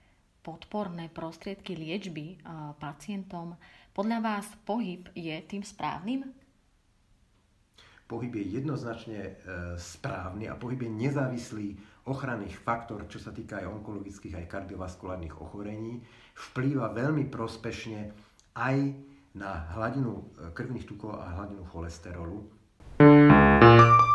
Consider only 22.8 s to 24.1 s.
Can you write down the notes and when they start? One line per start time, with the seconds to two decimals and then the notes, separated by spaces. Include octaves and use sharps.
23.00 D3
23.30 C#2
23.61 A#2
23.79 D6
23.99 D6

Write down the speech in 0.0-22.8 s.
podporné prostriedky liečby pacientom. Podľa vás pohyb je tým správnym? Pohyb je jednoznačne e, správny a pohyb je nezávislý ochranných faktor, čo sa týka aj onkologických, aj kardiovaskulárnych ochorení. Vplýva veľmi prospešne aj na hladinu e, krvných tukov a hladinu cholesterolu.